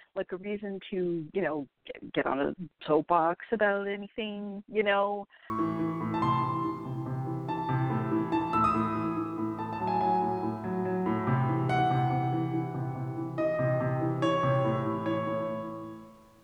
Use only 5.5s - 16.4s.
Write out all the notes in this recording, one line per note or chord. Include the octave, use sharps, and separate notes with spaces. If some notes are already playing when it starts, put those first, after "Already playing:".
Already playing: A2 C#6
E3
E3
A2
A5
C3 C6
E3
E3
C3
C3
E3
E3 A5
C3
A2
E3
E3 A5
A2 E6
D#6
A2
E3
E3
A2
A2 A5
A5
F#3
G#5
F#3 G#5
A2
A2
F#3
F#3
A2
C3
E3
E3 F#5
C3
C3
E3
E3
C3
C3
E3
E3 D#5
C3
C3
E3
E3 C#5
C3
A2
E3
E3 C#5
A2